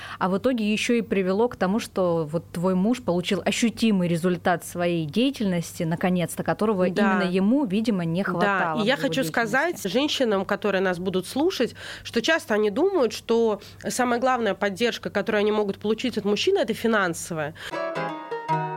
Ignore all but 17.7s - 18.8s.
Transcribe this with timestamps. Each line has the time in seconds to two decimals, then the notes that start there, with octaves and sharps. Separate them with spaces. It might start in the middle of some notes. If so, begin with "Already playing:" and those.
17.71 F#3 E4 C#5 D5
17.95 E3 G#3 C#4 G4 G#4 C5
18.09 D#4
18.31 A#4
18.48 D#3 F#4